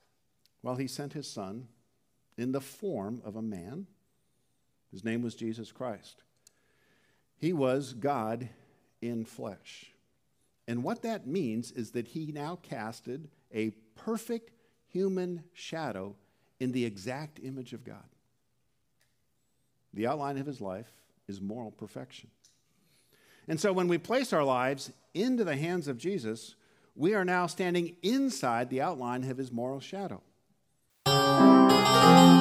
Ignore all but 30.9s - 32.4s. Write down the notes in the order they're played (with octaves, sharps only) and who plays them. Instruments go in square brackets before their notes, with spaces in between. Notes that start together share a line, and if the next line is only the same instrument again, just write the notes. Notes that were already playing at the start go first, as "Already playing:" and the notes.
[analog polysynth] C#3 [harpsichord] G4
[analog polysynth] G3 C4 E4
[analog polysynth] C3 [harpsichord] G#4
[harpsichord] G4
A#4
[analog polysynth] F3 C4 [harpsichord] G#4
[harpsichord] G4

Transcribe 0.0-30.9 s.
Well, he sent his son in the form of a man. His name was Jesus Christ. He was God in flesh. And what that means is that he now casted a perfect human shadow in the exact image of God. The outline of his life is moral perfection. And so when we place our lives into the hands of Jesus, we are now standing inside the outline of his moral shadow.